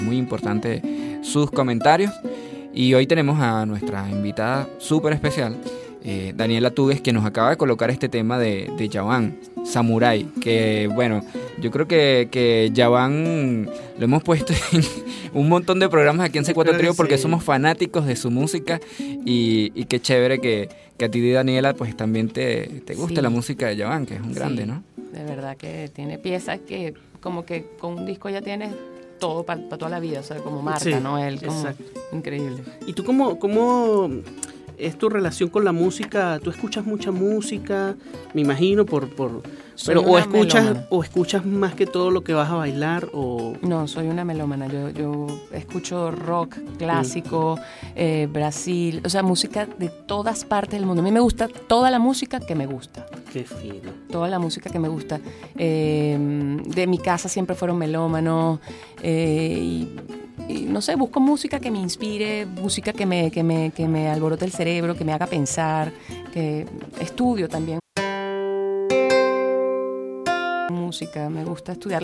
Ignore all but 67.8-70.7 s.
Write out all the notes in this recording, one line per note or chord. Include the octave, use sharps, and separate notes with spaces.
G3
C4
C5
F4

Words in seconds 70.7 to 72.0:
música. Me gusta estudiar